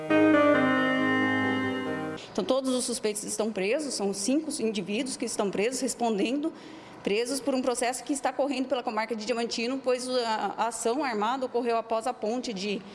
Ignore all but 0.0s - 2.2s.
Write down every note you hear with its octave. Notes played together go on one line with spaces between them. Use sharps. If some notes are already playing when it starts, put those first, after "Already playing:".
Already playing: D#3
G#2 D#4
G#2 D4
D#3 C4
D#3
G#2
G#2
G2
G2
D#3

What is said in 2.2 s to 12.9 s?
Então, todos os suspeitos estão presos, são cinco indivíduos que estão presos, respondendo presos por um processo que está correndo pela comarca de Diamantino, pois a, ação armada ocorreu após a ponte de,